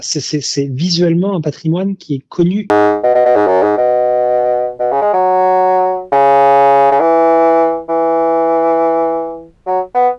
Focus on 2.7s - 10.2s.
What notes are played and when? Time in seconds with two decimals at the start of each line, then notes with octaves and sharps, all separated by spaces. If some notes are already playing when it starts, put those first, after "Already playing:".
Already playing: G#2
3.03 B2
3.15 B2
3.25 B2
3.36 G#2
3.47 F#2
3.63 G#2
3.77 B2
4.79 B2
4.91 C#3
5.01 G#3
5.13 F#3
6.12 C#3
6.91 C#3
7.00 E3
7.88 E3
9.66 F#3
9.95 B3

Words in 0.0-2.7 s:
c'est visuellement un patrimoine qui est connu